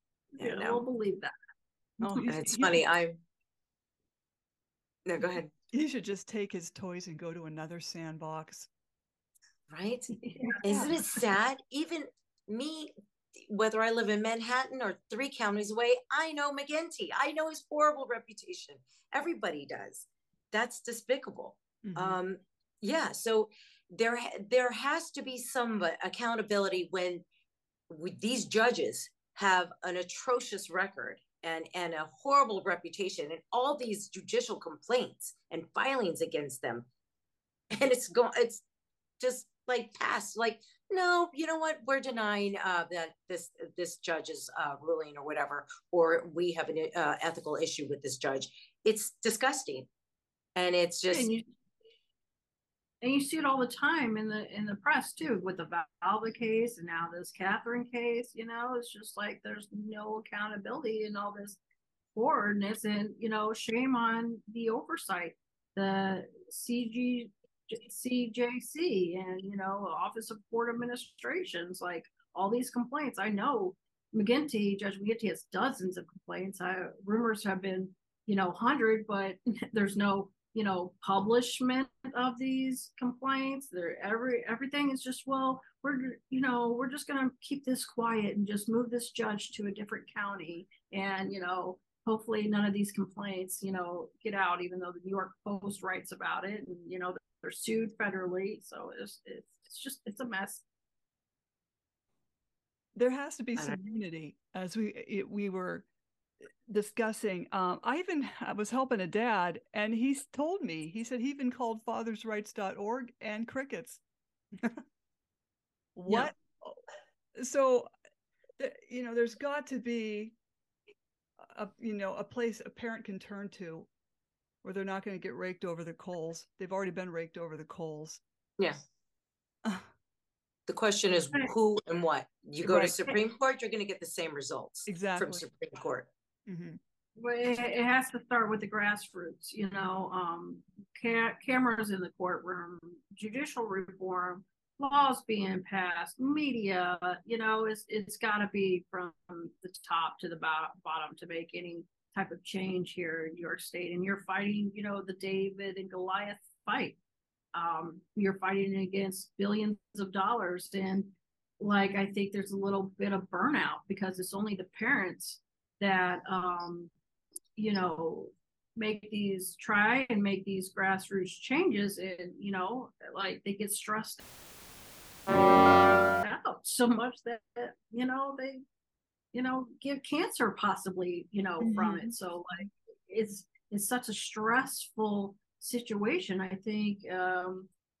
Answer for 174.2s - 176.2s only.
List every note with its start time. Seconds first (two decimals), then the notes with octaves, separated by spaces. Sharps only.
175.28 F#2 G3
175.65 F5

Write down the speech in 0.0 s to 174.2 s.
Yeah. No. We'll believe that. Oh, it's funny. I'm no, go ahead. He should just take his toys and go to another sandbox. Right? Yeah. Isn't it sad? Even me whether I live in Manhattan or three counties away, I know McGinty. I know his horrible reputation. Everybody does. That's despicable. Mm-hmm. Um, yeah. So there, there has to be some accountability when these judges have an atrocious record and and a horrible reputation and all these judicial complaints and filings against them, and it's going. It's just like pass like no you know what? We're denying uh that this this judge's uh ruling or whatever or we have an uh, ethical issue with this judge. It's disgusting. And it's just and you, and you see it all the time in the in the press too with the Valva case and now this Catherine case you know? It's just like there's no accountability and all this forwardness and you know shame on the oversight. The CG CJC and you know Office of Court Administrations, like all these complaints. I know McGinty, Judge McGinty has dozens of complaints. I, rumors have been, you know, hundred, but there's no, you know, publishment of these complaints. There, every everything is just well, we're you know we're just gonna keep this quiet and just move this judge to a different county, and you know hopefully none of these complaints you know get out even though the new york post writes about it and you know they're sued federally, so it's it's, it's just it's a mess. There has to be some unity, as we it, we were discussing. Um, I even I was helping a dad, and he told me he said he even called fathersrights.org and crickets. what? Yeah. So, you know, there's got to be a you know a place a parent can turn to or they're not going to get raked over the coals. They've already been raked over the coals. Yeah. the question is who and what. You go right. to Supreme Court, you're going to get the same results exactly from Supreme Court. Mm-hmm. Well, it, it, has to start with the grassroots. You know, um, ca- cameras in the courtroom, judicial reform, laws being passed, media, you know, it's it's got to be from the top to the bottom to make any type of change here in New York State. And you're fighting, you know, the David and Goliath fight. Um, you're fighting against billions of dollars, and like I think there's a little bit of burnout because it's only the parents that um, you know make these try and make these grassroots changes and you know like they get stressed